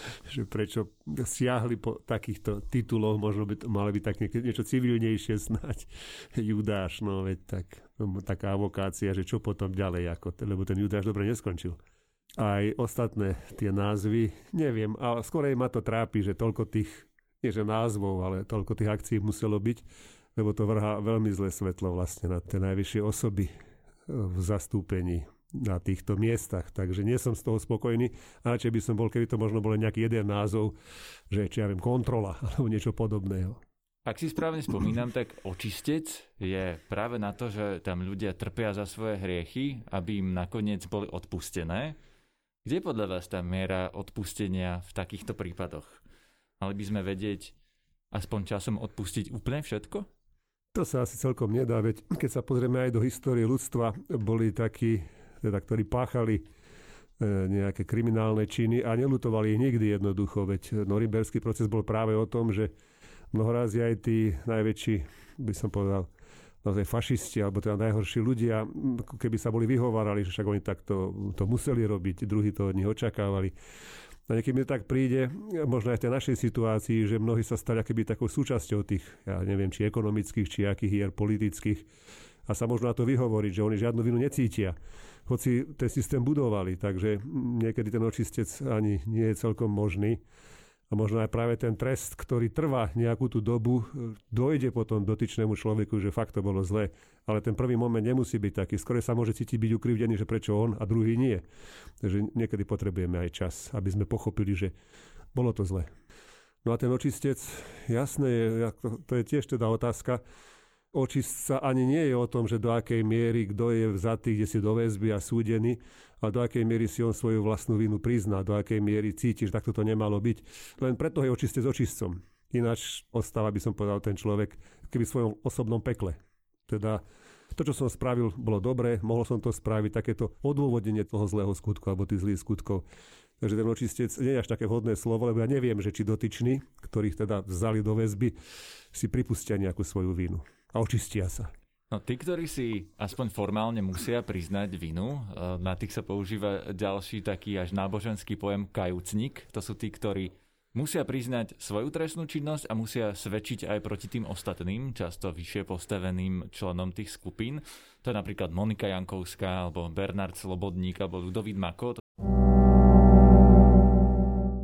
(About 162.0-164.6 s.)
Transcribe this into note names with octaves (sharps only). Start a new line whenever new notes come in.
B1 G3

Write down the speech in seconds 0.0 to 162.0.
že prečo siahli po takýchto tituloch, možno by to mali byť tak niečo civilnejšie snať. Judáš, no veď tak, taká avokácia, že čo potom ďalej, ako, lebo ten Judáš dobre neskončil. Aj ostatné tie názvy, neviem, ale skorej ma to trápi, že toľko tých, nie že názvov, ale toľko tých akcií muselo byť, lebo to vrhá veľmi zlé svetlo vlastne na tie najvyššie osoby v zastúpení na týchto miestach, takže nie som z toho spokojný. Radšej by som bol, keby to možno bol nejaký jeden názov, že či ja viem, kontrola alebo niečo podobného. Ak si správne spomínam, tak očistec je práve na to, že tam ľudia trpia za svoje hriechy, aby im nakoniec boli odpustené. Kde podľa vás tá miera odpustenia v takýchto prípadoch? Mali by sme vedieť aspoň časom odpustiť úplne všetko? To sa asi celkom nedá, veď keď sa pozrieme aj do histórie ľudstva, boli takí teda, ktorí páchali e, nejaké kriminálne činy a nelutovali ich nikdy jednoducho, veď norimberský proces bol práve o tom, že mnohorazí aj tí najväčší, by som povedal, naozaj fašisti, alebo teda najhorší ľudia, keby sa boli vyhovárali, že však oni takto to museli robiť, druhí to od nich očakávali. A niekedy mi tak príde, možno aj v tej našej situácii, že mnohí sa stali keby takou súčasťou tých, ja neviem, či ekonomických, či akých hier politických, a sa možno na to vyhovoriť, že oni žiadnu vinu necítia. Hoci ten systém budovali, takže niekedy ten očistec ani nie je celkom možný. A možno aj práve ten trest, ktorý trvá nejakú tú dobu, dojde potom dotyčnému človeku, že fakt to bolo zlé. Ale ten prvý moment nemusí byť taký. Skôr sa môže cítiť byť ukrivdený, že prečo on a druhý nie. Takže niekedy potrebujeme aj čas, aby sme pochopili, že bolo to zlé. No a ten očistec, jasné, to je tiež teda otázka, očistca ani nie je o tom, že do akej miery kto je vzatý, kde si do väzby a súdený, ale do akej miery si on svoju vlastnú vinu prizná, do akej miery cíti, že takto to nemalo byť. Len preto je očistec očistcom. Ináč ostáva, by som povedal, ten človek keby v svojom osobnom pekle. Teda to, čo som spravil, bolo dobré, mohol som to spraviť, takéto odôvodnenie toho zlého skutku alebo tých zlých skutkov. Takže ten očistec nie je až také vhodné slovo, lebo ja neviem, že či dotyční, ktorých teda vzali do väzby, si pripustia nejakú svoju vinu a očistia sa. No tí, ktorí si aspoň formálne musia priznať vinu, e, na tých sa používa ďalší taký až náboženský pojem kajúcnik. To sú tí, ktorí musia priznať svoju trestnú činnosť a musia svedčiť aj proti tým ostatným, často vyššie postaveným členom tých skupín. To je napríklad Monika Jankovská, alebo Bernard Slobodník, alebo Ludovít Mako.